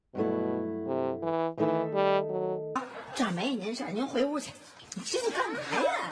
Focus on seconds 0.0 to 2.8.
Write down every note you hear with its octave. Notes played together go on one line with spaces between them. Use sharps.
G2 B2 F#3 A3 E4
C3
E3
D#3 E3 A3 D#4 A4 E5
G3
F#3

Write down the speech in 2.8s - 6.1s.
这没您事您回屋去。你这是干嘛呀？